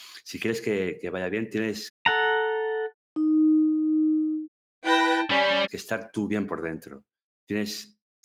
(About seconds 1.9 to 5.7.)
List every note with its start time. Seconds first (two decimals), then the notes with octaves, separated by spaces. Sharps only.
2.06 A4 F#5 A#5
3.16 D#4
4.85 E4 B4 G5 A5 B5 A#6
5.31 G3 C#4 D5 B5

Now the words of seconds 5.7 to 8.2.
que estar tú bien por dentro. Tienes,